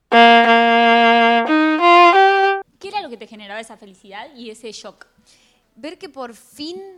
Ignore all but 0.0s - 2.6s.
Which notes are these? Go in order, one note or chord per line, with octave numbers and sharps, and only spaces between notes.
A#3
A#3
D#4
F4
G4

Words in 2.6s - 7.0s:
¿Qué era lo que te generaba esa felicidad y ese shock? Ver que por fin